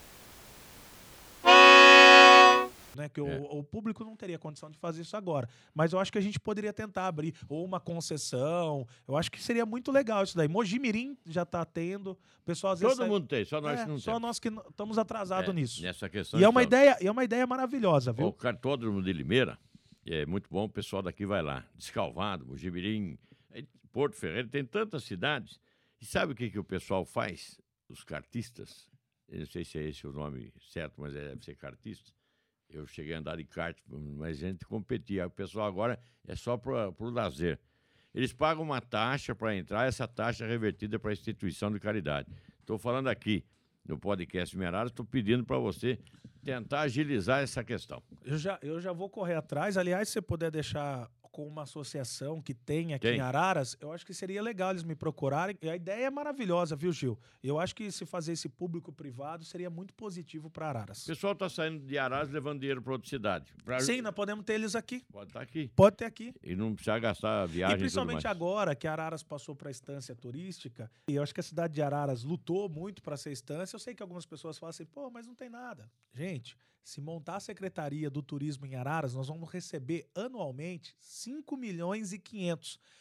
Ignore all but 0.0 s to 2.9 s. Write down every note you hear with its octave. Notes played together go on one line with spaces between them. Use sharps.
B3 C#4 F#4